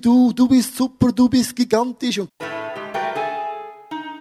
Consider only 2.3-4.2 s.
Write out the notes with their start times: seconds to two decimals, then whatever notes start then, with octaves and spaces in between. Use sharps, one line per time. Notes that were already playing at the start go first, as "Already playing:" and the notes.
2.40 A2 A3 D#4 G#4 B4 A5
2.76 G#3 G4
2.94 G3 A3 F#4 A#4 B4 G5
3.15 G#4 A4 G#5
3.91 D#4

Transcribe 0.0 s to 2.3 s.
du, du bist super, du bist gigantisch. Und